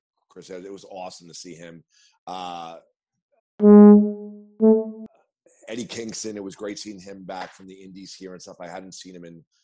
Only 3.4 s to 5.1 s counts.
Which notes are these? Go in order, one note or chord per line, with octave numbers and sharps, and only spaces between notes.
G#3
A3